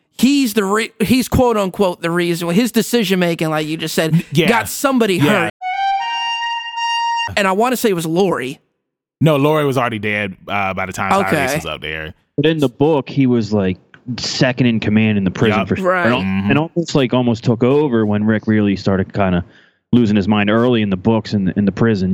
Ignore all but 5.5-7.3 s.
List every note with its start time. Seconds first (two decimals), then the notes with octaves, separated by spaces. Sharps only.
5.61 F#5
5.72 G5
5.99 A#5
6.76 A#5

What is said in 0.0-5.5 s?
he's the re- he's quote unquote the reason his decision making, like you just said, Yeah. got somebody Yeah.